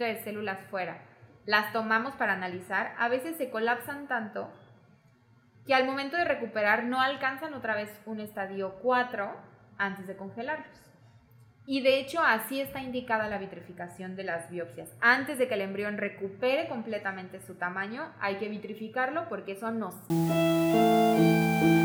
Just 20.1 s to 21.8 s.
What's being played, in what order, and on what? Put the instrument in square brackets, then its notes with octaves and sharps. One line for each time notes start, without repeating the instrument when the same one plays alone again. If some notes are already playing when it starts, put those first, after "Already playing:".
Already playing: [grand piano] E3
[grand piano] E4 [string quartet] E5
[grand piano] A3 [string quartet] F5
[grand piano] E3 [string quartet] G5
[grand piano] E3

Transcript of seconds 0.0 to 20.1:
de células fuera. Las tomamos para analizar, a veces se colapsan tanto que al momento de recuperar no alcanzan otra vez un estadio 4 antes de congelarlos. Y de hecho así está indicada la vitrificación de las biopsias. Antes de que el embrión recupere completamente su tamaño, hay que vitrificarlo porque eso nos